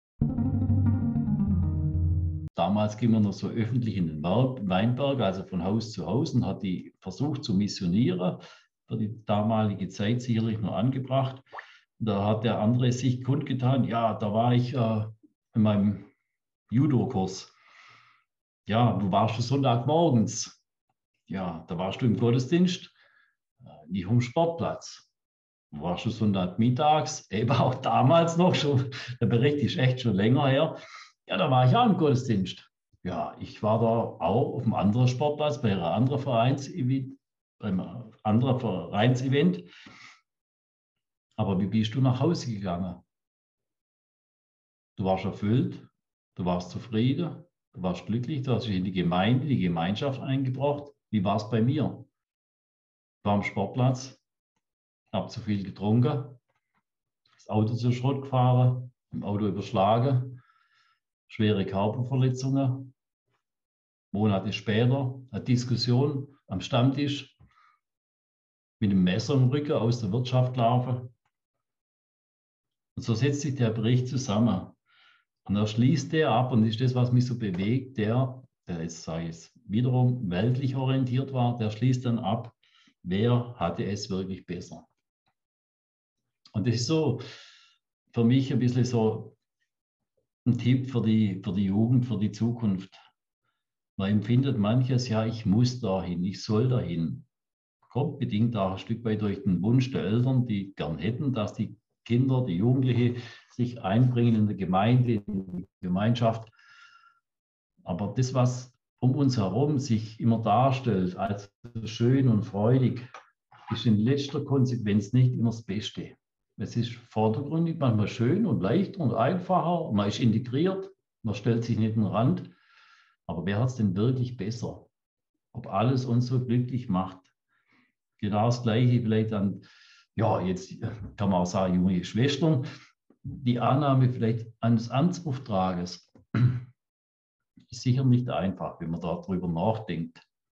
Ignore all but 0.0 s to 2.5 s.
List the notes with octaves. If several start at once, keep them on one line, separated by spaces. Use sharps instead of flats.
D3 A#3
C4
G2 A#3
C4
G2 A#3
C4
G2 A#3
C4
D3 A#3
C4
D3 A#3
D3 A#3
D3 G#3
G3
F2 F3
D3 D#3
D3
F2
G#2